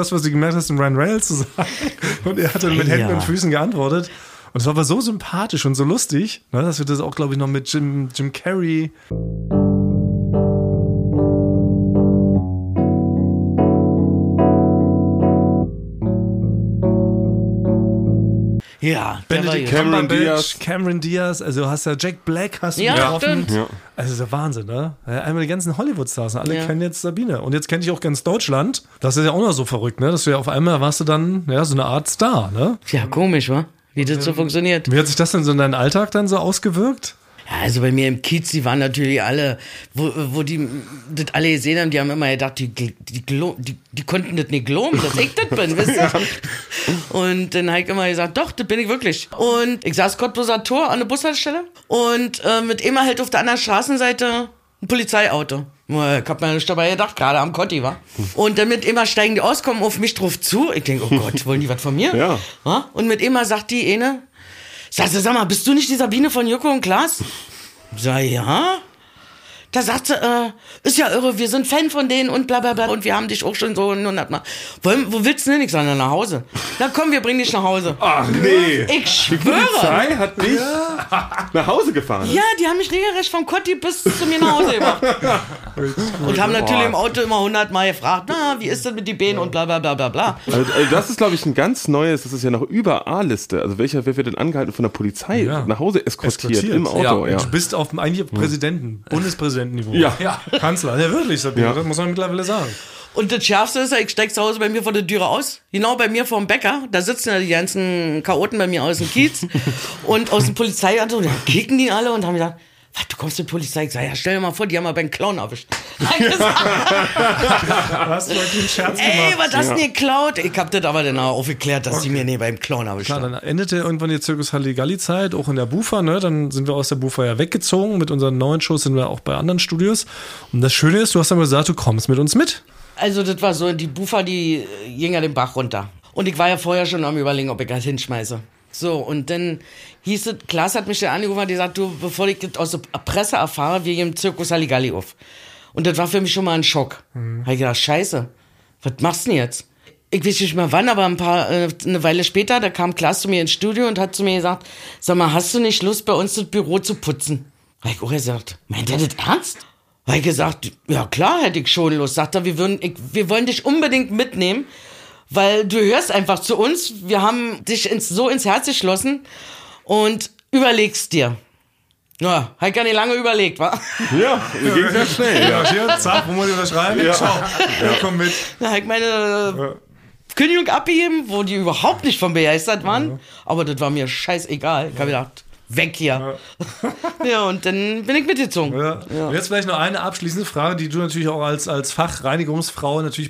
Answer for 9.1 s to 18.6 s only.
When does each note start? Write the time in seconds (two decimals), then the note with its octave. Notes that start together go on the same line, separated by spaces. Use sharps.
9.11 A1
9.51 G2 D3 G3
9.92 A1
10.33 G2 D3 G3
10.73 A1
11.13 G2 D3 G3
11.55 A1
11.95 G2 D3 G3
12.35 F#2
12.76 D3 F#3 B3 E4
13.16 F#2
13.58 D3 F#3 B3 E4
13.98 F#2
14.38 D3 F#3 B3 E4
14.80 F#2
15.20 D3 F#3 B3 E4
15.61 A1
16.02 A2 F#3
16.43 A1
16.83 A2 F#3
17.24 A1
17.65 A2 F#3
18.06 A1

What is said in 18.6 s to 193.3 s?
Ja, Benedict. Cameron Cumberbatch, Diaz. Cameron Diaz, also hast ja Jack Black hast du Ja, getroffen. stimmt. Ja. Also der Wahnsinn, ne? Einmal die ganzen Hollywood-Stars, alle Ja. kennen jetzt Sabine. Und jetzt kenne ich auch ganz Deutschland. Das ist ja auch noch so verrückt, ne? Dass du ja auf einmal warst du dann, ja, so eine Art Star, ne? Ja, komisch, wa? Wie das so funktioniert. Wie hat sich das denn so in deinen Alltag dann so ausgewirkt? Ja, also bei mir im Kiez, die waren natürlich alle, wo, wo die das alle gesehen haben, die haben immer gedacht, die, die, die, die konnten das nicht glauben, dass ich das bin, wisst ihr? Und dann habe ich immer gesagt, doch, das bin ich wirklich. Und ich saß Cottbuser Tor an der Bushaltestelle und äh, mit immer halt auf der anderen Straßenseite ein Polizeiauto. Ich hab mir nicht dabei gedacht, gerade am Kotti, war. Und dann mit immer steigen die aus, kommen auf mich drauf zu. Ich denke, oh Gott, wollen die was von mir? Ja. Ja? Und mit immer sagt die eine, sie, sag mal, bist du nicht die Sabine von Joko und Klaas? Sag ja. Da sagt sie, äh, ist ja irre, wir sind Fan von denen und bla bla bla und wir haben dich auch schon so hundertmal. Wollen, wo willst du denn? Ich sage, na, nach Hause. Na komm, wir bringen dich nach Hause. Ach nee. Ich Die schwöre. Polizei hat dich nach Hause gefahren. Ja, die haben mich regelrecht vom Kotti bis zu mir nach Hause gemacht. und haben natürlich im Auto immer hundertmal gefragt, na, wie ist das mit die Beinen und bla bla bla bla bla. Also, also das ist, glaube ich, ein ganz neues, das ist ja noch über A-Liste. Also welcher, wer wird denn angehalten von der Polizei Ja. nach Hause eskortiert, Eskortiert. im Auto? Ja. Ja. Du bist auf eigentlich auf Präsidenten, Bundespräsidentenniveau. Ja. Ja. Kanzler. Ja, wirklich, Sabine, Ja. das muss man mittlerweile sagen. Und das Schärfste ist, ich steig zu Hause bei mir vor der Türe aus. Genau bei mir vorm Bäcker. Da sitzen ja die ganzen Chaoten bei mir aus dem Kiez. und aus dem Polizeiauto. Und da kicken die alle und haben gesagt, was, du kommst zur Polizei? Ich sag, ja, stell dir mal vor, die haben mal beim Clown erwischt. Hast du heute einen Scherz Ey, gemacht? was hast du denn geklaut? Ich hab das aber dann auch aufgeklärt, dass die mir nie beim Clown erwischt Klar, haben. dann endete irgendwann die Zirkus Halligalli-Zeit, auch in der Bufa, ne? Dann sind wir aus der Bufa ja weggezogen. Mit unseren neuen Shows sind wir auch bei anderen Studios. Und das Schöne ist, du hast dann gesagt, du kommst mit uns mit. Also, das war so, die Bufa, die ging ja den Bach runter. Und ich war ja vorher schon am überlegen, ob ich das hinschmeiße. So, und dann hieß es, Klaas hat mich ja angerufen und gesagt, du, bevor ich das aus der Presse erfahre, wir gehen im Zirkus Halligalli auf. Und das war für mich schon mal ein Schock. Mhm. Hab ich gedacht, scheiße, was machst du denn jetzt? Ich weiß nicht mehr wann, aber ein paar, äh, eine Weile später, da kam Klaas zu mir ins Studio und hat zu mir gesagt, sag mal, hast du nicht Lust, bei uns das Büro zu putzen? Hab ich auch gesagt, meint er das ernst? Hab ich gesagt, ja klar hätte ich schon Lust. Sagt er, wir, würden, ich, wir wollen dich unbedingt mitnehmen, weil du hörst einfach zu uns. Wir haben dich ins, so ins Herz geschlossen und überlegst dir. Ja, hab ich gar nicht lange überlegt, wa? Ja, ging sehr schnell. Ja. Hier, zack, wo muss ich unterschreiben? Ja. Ciao. Ja, komm mit. Da hab ich meine äh, Kündigung abgegeben, wo die überhaupt nicht von begeistert waren. Aber das war mir scheißegal. Ich hab gedacht, weg hier. Ja, und dann bin ich mitgezogen. Ja. Und jetzt vielleicht noch eine abschließende Frage, die du natürlich auch als, als Fachreinigungsfrau natürlich